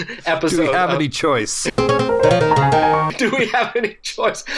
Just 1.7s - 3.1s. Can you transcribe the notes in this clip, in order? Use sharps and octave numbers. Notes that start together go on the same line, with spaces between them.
C4 G#4
C#4
C4
A#4
C5
D#3 C#5
F3
D#3
A#5
C#3
G#5
D#3 G5
G#5
C#6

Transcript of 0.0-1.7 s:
episode. Do we have of- any choice?